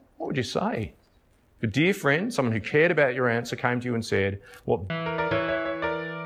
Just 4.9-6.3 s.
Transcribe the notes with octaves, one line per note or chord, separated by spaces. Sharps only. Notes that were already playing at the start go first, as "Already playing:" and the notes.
Already playing: E3
A#4
A#4 D5
E3 C#5 E5
C#5 E5
C#5 E5
A#4 D5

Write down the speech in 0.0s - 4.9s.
What would you say? A dear friend, someone who cared about your answer, came to you and said, What